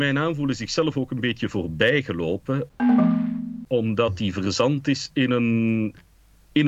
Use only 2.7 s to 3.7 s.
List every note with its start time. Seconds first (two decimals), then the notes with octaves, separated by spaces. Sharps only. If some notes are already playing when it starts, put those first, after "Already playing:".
2.80 B3
2.89 A3
2.98 F3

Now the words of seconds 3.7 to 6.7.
omdat die verzand is in een, in